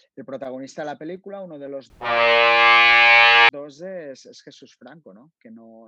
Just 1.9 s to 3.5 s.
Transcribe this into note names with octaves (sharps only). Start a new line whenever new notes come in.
A#2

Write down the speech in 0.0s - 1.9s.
el protagonista de la película, uno de los